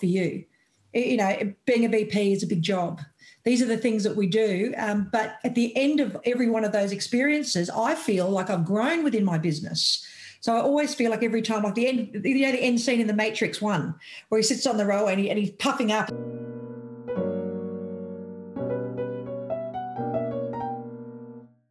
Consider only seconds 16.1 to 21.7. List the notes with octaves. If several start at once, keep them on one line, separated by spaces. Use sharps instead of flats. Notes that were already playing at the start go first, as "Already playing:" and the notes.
Already playing: B2 A#3 D4 B4
B4
G2 F#3 A#3 D4 C#5
B2 G3 C#4 C#5
B4
B4
C#5
E5
F#5
B2 A#3 D4 G5
E5
C#5
A#5
G5